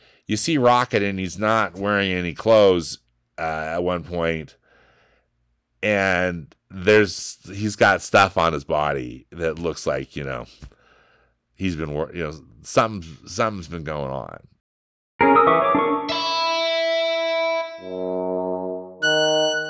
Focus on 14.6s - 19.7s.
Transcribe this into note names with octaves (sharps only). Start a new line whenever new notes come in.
C#4 G#4 A#4
A#4 D#6 E6
E3 B4 E5 C#6 D6
C#5 D6
D4 A#4 C#6
E5 B5
F#2
D#3 F#6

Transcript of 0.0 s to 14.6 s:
you see Rocket and he's not wearing any clothes uh, at one point, and there's he's got stuff on his body that looks like you know he's been you know something something's been going on